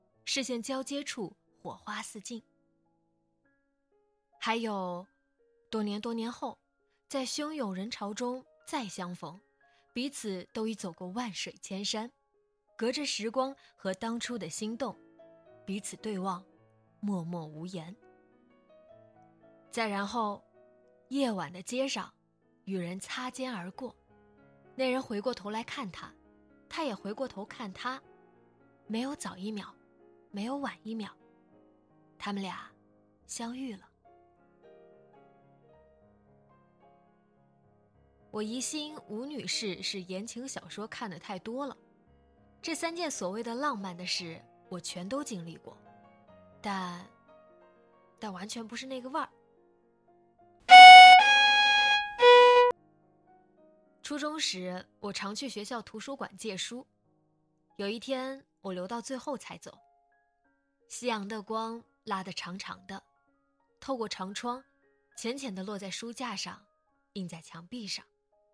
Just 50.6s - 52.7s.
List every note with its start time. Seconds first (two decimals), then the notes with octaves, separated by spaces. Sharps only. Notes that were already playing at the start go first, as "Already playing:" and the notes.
50.70 F#5
51.22 G#5
52.21 B4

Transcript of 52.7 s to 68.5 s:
初中时，我常去学校图书馆借书，有一天我留到最后才走。夕阳的光拉得长长的，透过长窗，浅浅的落在书架上，映在墙壁上。